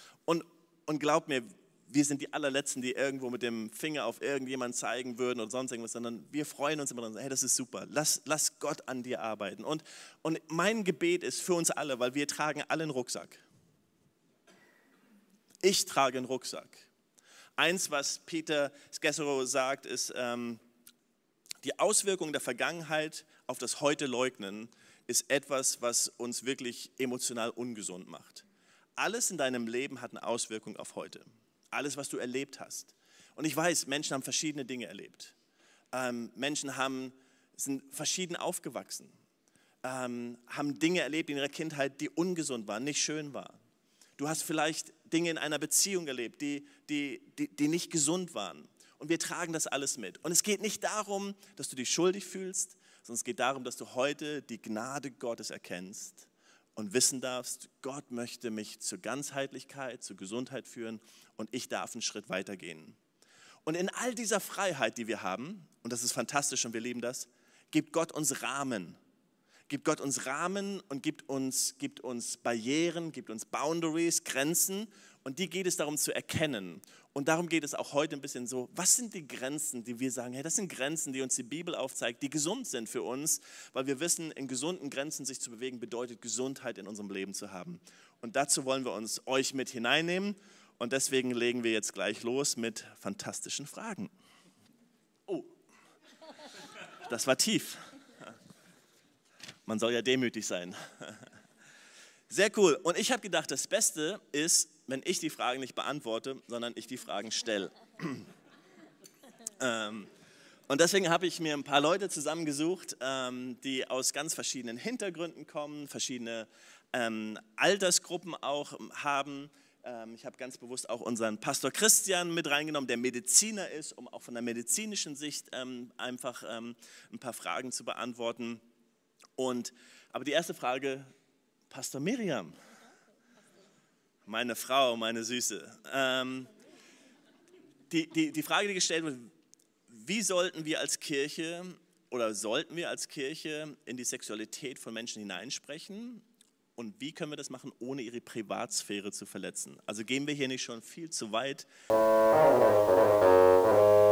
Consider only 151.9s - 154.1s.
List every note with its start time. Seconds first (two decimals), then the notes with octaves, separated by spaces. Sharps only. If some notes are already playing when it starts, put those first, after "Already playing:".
Already playing: A2
152.33 D#3
152.43 C#3
152.51 B2
152.60 A2
152.69 G#2
152.87 F#2
152.97 A2
153.04 G#2
153.21 F#2
153.63 A2
153.72 G#2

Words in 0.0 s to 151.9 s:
Und, und glaub mir, wir sind die allerletzten, die irgendwo mit dem Finger auf irgendjemanden zeigen würden oder sonst irgendwas, sondern wir freuen uns immer dran, hey, das ist super, lass, lass Gott an dir arbeiten. Und, und mein Gebet ist für uns alle, weil wir tragen alle einen Rucksack. Ich trage einen Rucksack. Eins, was Peter Skessero sagt, ist, ähm, die Auswirkungen der Vergangenheit auf das Heute leugnen, ist etwas, was uns wirklich emotional ungesund macht. Alles in deinem Leben hat eine Auswirkung auf heute. Alles, was du erlebt hast. Und ich weiß, Menschen haben verschiedene Dinge erlebt. Ähm, Menschen haben, sind verschieden aufgewachsen, ähm, haben Dinge erlebt in ihrer Kindheit, die ungesund waren, nicht schön waren. Du hast vielleicht Dinge in einer Beziehung erlebt, die, die, die, die nicht gesund waren. Und wir tragen das alles mit. Und es geht nicht darum, dass du dich schuldig fühlst, sondern es geht darum, dass du heute die Gnade Gottes erkennst und wissen darfst, Gott möchte mich zur Ganzheitlichkeit, zur Gesundheit führen und ich darf einen Schritt weitergehen. Und in all dieser Freiheit, die wir haben, und das ist fantastisch und wir lieben das, gibt Gott uns Rahmen. Gibt Gott uns Rahmen und gibt uns, gibt uns Barrieren, gibt uns Boundaries, Grenzen und die geht es darum zu erkennen. Und darum geht es auch heute ein bisschen so, was sind die Grenzen, die wir sagen, hey, das sind Grenzen, die uns die Bibel aufzeigt, die gesund sind für uns, weil wir wissen, in gesunden Grenzen sich zu bewegen bedeutet Gesundheit in unserem Leben zu haben. Und dazu wollen wir uns euch mit hineinnehmen und deswegen legen wir jetzt gleich los mit fantastischen Fragen. Oh, das war tief. Man soll ja demütig sein. Sehr cool. Und ich habe gedacht, das Beste ist, wenn ich die Fragen nicht beantworte, sondern ich die Fragen stelle. ähm, und deswegen habe ich mir ein paar Leute zusammengesucht, ähm, die aus ganz verschiedenen Hintergründen kommen, verschiedene ähm, Altersgruppen auch haben. Ähm, ich habe ganz bewusst auch unseren Pastor Christian mit reingenommen, der Mediziner ist, um auch von der medizinischen Sicht ähm, einfach ähm, ein paar Fragen zu beantworten. Und, aber die erste Frage, Pastor Miriam, meine Frau, meine Süße. Ähm, die, die, die Frage, die gestellt wird, wie sollten wir als Kirche oder sollten wir als Kirche in die Sexualität von Menschen hineinsprechen? Und wie können wir das machen, ohne ihre Privatsphäre zu verletzen? Also gehen wir hier nicht schon viel zu weit,